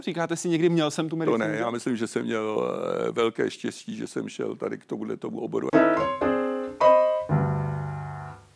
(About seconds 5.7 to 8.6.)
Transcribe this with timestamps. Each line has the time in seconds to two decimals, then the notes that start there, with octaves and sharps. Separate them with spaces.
5.73 C#4 D#4 E4 A4 B4
5.97 C#5 C6
6.21 C4 D4 G#4 C5 D5
6.80 C5 D#5 B5 C#6
7.29 D2 G2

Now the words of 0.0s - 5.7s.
Říkáte si někdy, měl jsem tu medicínu? To ne, já myslím, že jsem měl eh, velké štěstí, že jsem šel tady k tomuhle tomu oboru.